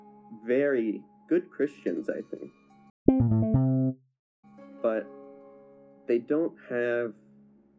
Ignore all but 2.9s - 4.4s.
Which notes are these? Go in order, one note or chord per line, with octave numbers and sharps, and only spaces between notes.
C4
A#2
A2
A3
C3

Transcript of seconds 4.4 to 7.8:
but they don't have